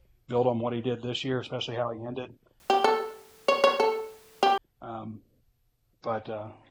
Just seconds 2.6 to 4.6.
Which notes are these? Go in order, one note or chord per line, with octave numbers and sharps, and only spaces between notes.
G4
A4
C#5
C#5
A4
G4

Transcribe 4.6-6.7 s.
Um, but uh,